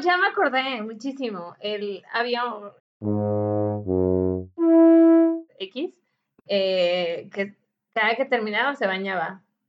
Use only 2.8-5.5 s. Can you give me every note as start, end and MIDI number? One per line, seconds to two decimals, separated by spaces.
3.03 3.78 44
3.87 4.41 42
4.60 5.37 64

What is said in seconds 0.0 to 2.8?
ya me acordé muchísimo. El avión